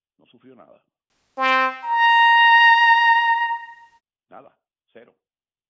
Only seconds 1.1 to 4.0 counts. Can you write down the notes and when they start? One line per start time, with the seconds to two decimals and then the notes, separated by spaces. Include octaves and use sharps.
1.38 C4
1.84 A#5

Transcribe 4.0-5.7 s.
nada, cero.